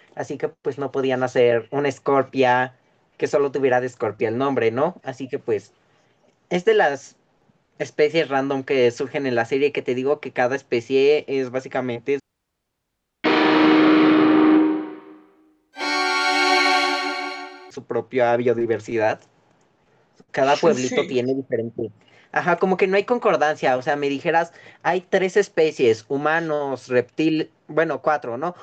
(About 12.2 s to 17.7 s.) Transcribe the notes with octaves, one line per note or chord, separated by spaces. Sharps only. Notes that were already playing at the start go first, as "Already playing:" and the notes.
D#4 F#4 G4 A#4 B4
D4 F#4 G5 F6 C#7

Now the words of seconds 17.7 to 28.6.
su propia biodiversidad. Cada pueblito Sí. tiene diferente. Ajá, como que no hay concordancia, o sea, me dijeras, hay tres especies, humanos, reptiles, bueno, cuatro, ¿no?